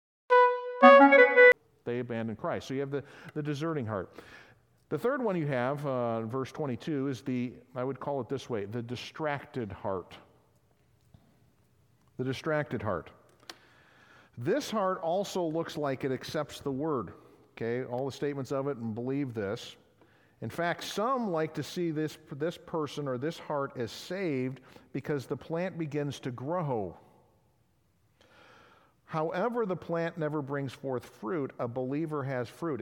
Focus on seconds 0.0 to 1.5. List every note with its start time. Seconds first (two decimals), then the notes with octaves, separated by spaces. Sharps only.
0.31 B4
0.82 B3 C#5
1.00 C#4
1.11 C#5
1.18 B4
1.35 B4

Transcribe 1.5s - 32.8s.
they abandon Christ. So you have the, the deserting heart. The third one you have, uh, verse 22, is the, I would call it this way, the distracted heart. The distracted heart. This heart also looks like it accepts the word, okay, all the statements of it, and believe this. In fact, some like to see this, this person or this heart as saved because the plant begins to grow. However, the plant never brings forth fruit, a believer has fruit.